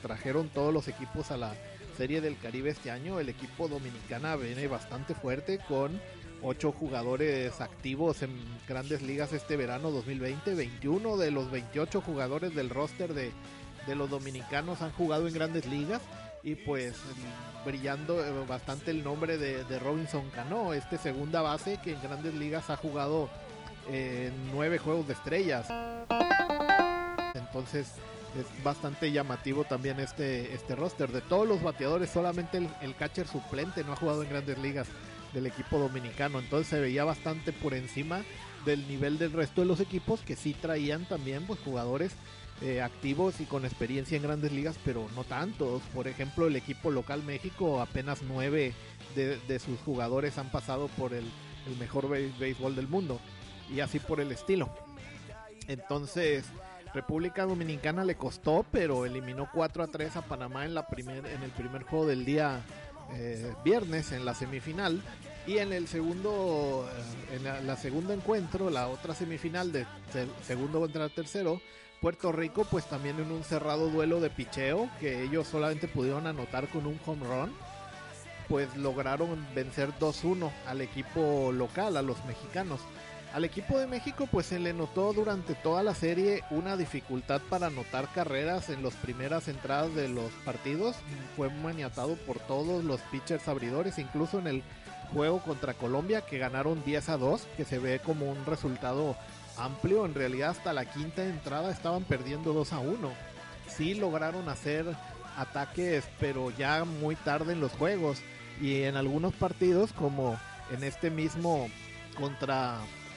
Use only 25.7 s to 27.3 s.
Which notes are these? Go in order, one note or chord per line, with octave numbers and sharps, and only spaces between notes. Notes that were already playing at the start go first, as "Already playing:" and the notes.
Already playing: A#3
A#3
F4
G4
F4
D4
D4
G4
F4
F4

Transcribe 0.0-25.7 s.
trajeron todos los equipos a la Serie del Caribe este año, el equipo dominicana viene bastante fuerte con 8 jugadores activos en grandes ligas este verano 2020, 21 de los 28 jugadores del roster de, de los dominicanos han jugado en grandes ligas y pues brillando eh, bastante el nombre de, de Robinson Cano, este segunda base que en grandes ligas ha jugado nueve juegos de estrellas.